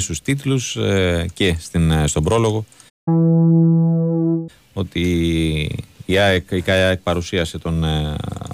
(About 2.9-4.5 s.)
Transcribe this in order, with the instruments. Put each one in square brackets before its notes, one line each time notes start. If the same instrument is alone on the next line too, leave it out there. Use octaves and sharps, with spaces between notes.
[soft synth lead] E3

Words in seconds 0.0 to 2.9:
στους τίτλους ε, και στην, ε, στον πρόλογο